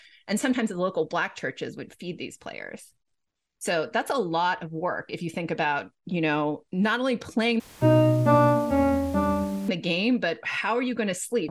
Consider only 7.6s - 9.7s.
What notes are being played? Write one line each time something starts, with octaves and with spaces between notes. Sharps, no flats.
B2 D#4
A#3 D4
E2 C#4
G3 D4